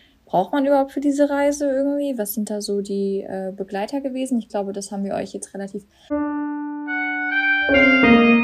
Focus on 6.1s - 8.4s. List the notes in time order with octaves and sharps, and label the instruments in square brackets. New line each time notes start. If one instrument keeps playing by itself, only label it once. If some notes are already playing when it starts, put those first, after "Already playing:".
Already playing: [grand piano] D4
[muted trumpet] F#5
G5
[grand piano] C#4
[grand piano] C4 [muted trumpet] F5
[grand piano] A#3 [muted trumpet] D#5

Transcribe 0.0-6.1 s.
braucht man überhaupt für diese Reise irgendwie? Was sind da so die äh, Begleiter gewesen? Ich glaube, das haben wir euch jetzt relativ